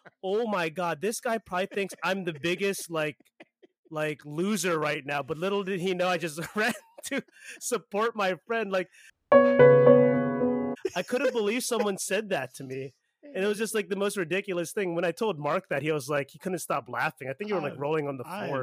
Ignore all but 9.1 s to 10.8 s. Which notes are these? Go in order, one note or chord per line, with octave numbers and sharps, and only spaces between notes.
B3 C#5
C#3 B4
B3 C#5
B3
B3